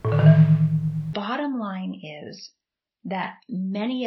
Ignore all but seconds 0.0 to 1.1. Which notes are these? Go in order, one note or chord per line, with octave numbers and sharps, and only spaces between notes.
A2
D3
D#3
E3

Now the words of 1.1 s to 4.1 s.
bottom line is that many